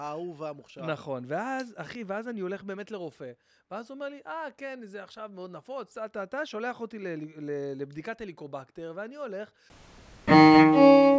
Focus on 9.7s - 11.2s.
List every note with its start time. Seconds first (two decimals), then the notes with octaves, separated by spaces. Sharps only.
10.27 D#3
10.73 C#4